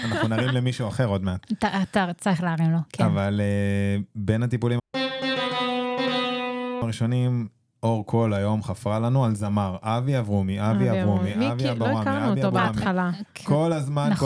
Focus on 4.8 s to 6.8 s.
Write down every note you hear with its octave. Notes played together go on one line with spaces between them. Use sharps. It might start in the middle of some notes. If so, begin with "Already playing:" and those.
C4
C4
B3
B3
C4
B3